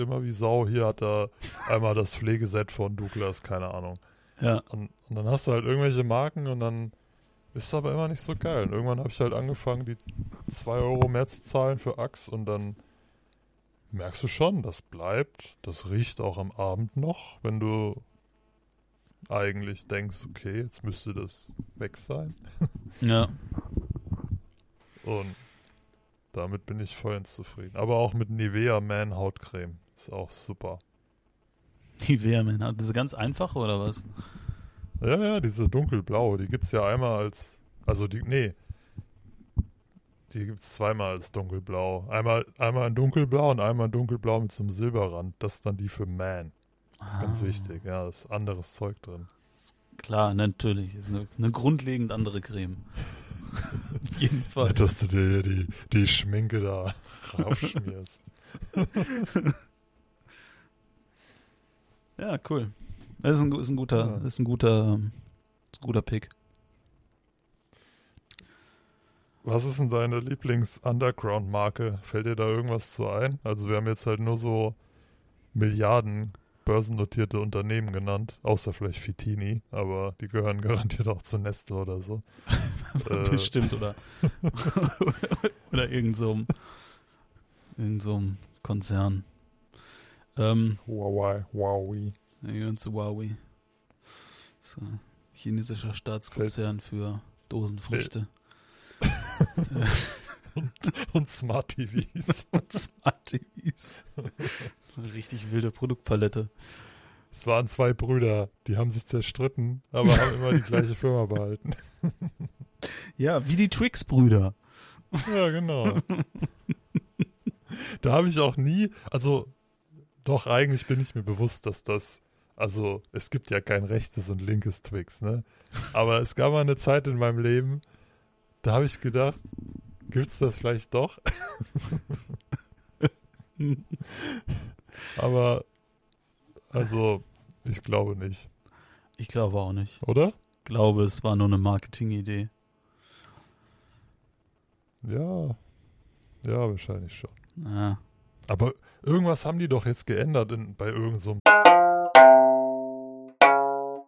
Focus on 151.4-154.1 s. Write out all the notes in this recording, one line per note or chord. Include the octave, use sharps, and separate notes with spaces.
G#3
F3
C3
C#3